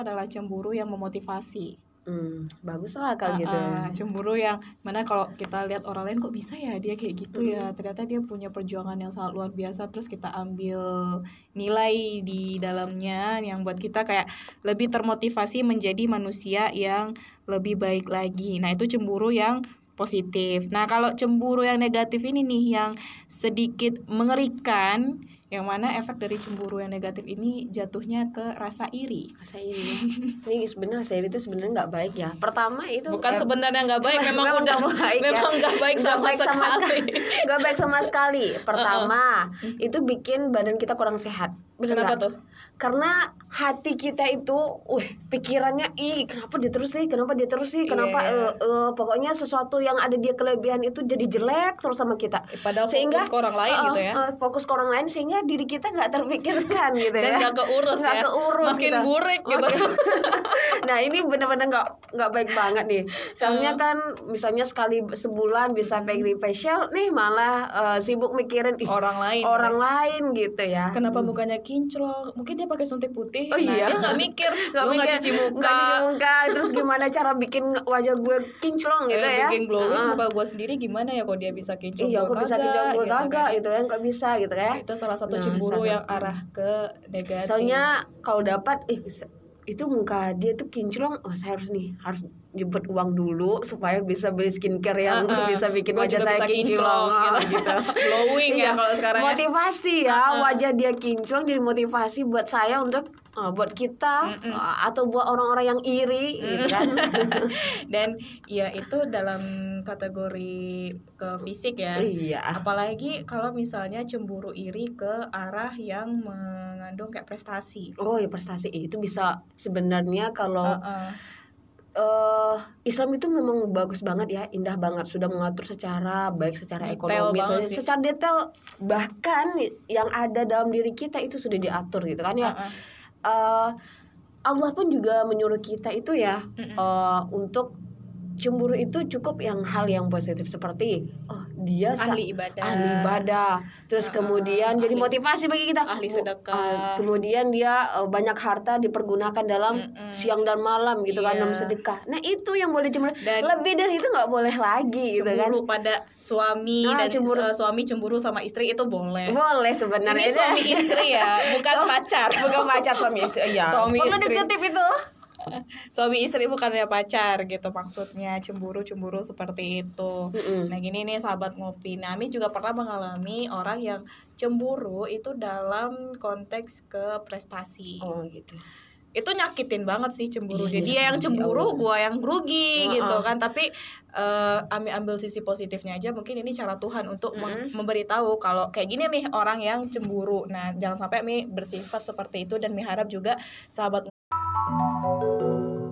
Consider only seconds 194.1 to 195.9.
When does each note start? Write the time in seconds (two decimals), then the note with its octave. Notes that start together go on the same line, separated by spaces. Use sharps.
194.31 F#2 B5 E6
194.55 A5 C#6
194.67 E3 B3
194.79 F#5 B5
195.03 A2 C#5 F#5
195.21 A4 C#5
195.39 E3 B3 F#4 B4
195.76 B2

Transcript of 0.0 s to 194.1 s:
adalah cemburu yang memotivasi Hmm, bagus lah kalau uh, gitu. Uh, cemburu yang mana kalau kita lihat orang lain kok bisa ya dia kayak gitu ya. hmm. ya. Ternyata dia punya perjuangan yang sangat luar biasa terus kita ambil nilai di dalamnya yang buat kita kayak lebih termotivasi menjadi manusia yang lebih baik lagi. Nah, itu cemburu yang positif. Nah, kalau cemburu yang negatif ini nih yang sedikit mengerikan yang mana efek dari cemburu yang negatif ini jatuhnya ke rasa iri rasa iri ini sebenarnya rasa iri itu sebenarnya nggak baik ya pertama itu bukan eh, sebenarnya nggak baik memang, memang udah baik ya. memang nggak baik sama baik sekali nggak baik sama sekali pertama itu bikin badan kita kurang sehat Bener Kenapa gak? tuh? Karena hati kita itu, uh, pikirannya, ih, kenapa dia terus sih? Kenapa dia terus sih? Kenapa? Yeah. Uh, uh, pokoknya sesuatu yang ada dia kelebihan itu jadi jelek terus sama kita. Padahal sehingga, fokus ke orang lain uh, gitu ya? Uh, fokus ke orang lain sehingga diri kita nggak terpikirkan gitu ya. Dan nggak keurus gak ya? keurus Makin gitu. burik gitu. nah ini benar-benar nggak nggak baik banget nih. Soalnya uh. kan misalnya sekali sebulan bisa hmm. facial, nih malah uh, sibuk mikirin ih, orang lain. Orang ya? lain gitu ya. Kenapa hmm. bukannya kinclong mungkin dia pakai suntik putih oh, nah iya. dia nggak mikir nggak mikir, cuci muka gak cuci muka terus gimana cara bikin wajah gue kinclong gitu eh, ya bikin glowing uh. muka gue sendiri gimana ya kok dia bisa kinclong iya kok bisa kinclong gue gitu, kagak kan. gitu ya nggak bisa gitu ya itu salah satu nah, cemburu yang arah ke negatif soalnya kalau dapat eh itu muka dia tuh kinclong oh saya harus nih harus jemput uang dulu supaya bisa beli skincare yang uh, uh, bisa bikin wajah saya kinclong, kinclong gitu. gitu. glowing ya iya, kalau sekarang ya. motivasi ya, uh, uh. wajah dia kinclong jadi motivasi buat saya untuk uh, buat kita mm -mm. Uh, atau buat orang-orang yang iri mm. gitu kan dan ya itu dalam kategori ke fisik ya iya. apalagi kalau misalnya cemburu iri ke arah yang mengandung kayak prestasi oh ya prestasi itu bisa sebenarnya kalau uh -uh uh, Islam itu memang bagus banget ya, indah banget, sudah mengatur secara baik secara detail ekonomi, so, secara detail bahkan yang ada dalam diri kita itu sudah diatur gitu kan ya. Uh -uh. Uh, Allah pun juga menyuruh kita itu ya uh untuk cemburu itu cukup yang hal yang positif seperti oh dia ahli ibadah. ahli ibadah. Terus uh, kemudian ahli, jadi motivasi bagi kita. ahli sedekah. uh, kemudian dia uh, banyak harta dipergunakan dalam mm -mm. siang dan malam gitu kan, iya. kan dalam sedekah. Nah itu yang boleh cemburu. Dan lebih dari itu nggak boleh lagi gitu kan. pada suami nah, dan cemburu. Uh, suami cemburu sama istri itu boleh. Boleh sebenarnya. Ini suami istri ya bukan oh, pacar. bukan pacar suami istri. Ya suami perlu dikutip itu suami istri bukannya pacar gitu maksudnya cemburu cemburu seperti itu. Mm -mm. nah gini nih sahabat ngopi. Nami juga pernah mengalami orang yang cemburu itu dalam konteks ke prestasi. Oh gitu itu nyakitin banget sih cemburu. Iya, dia yang cemburu ya gue yang rugi uh, gitu kan. Tapi uh, ambil ambil sisi positifnya aja. Mungkin ini cara Tuhan untuk mm. memberitahu kalau kayak gini nih orang yang cemburu. Nah jangan sampai mi bersifat seperti itu. Dan mi harap juga sahabat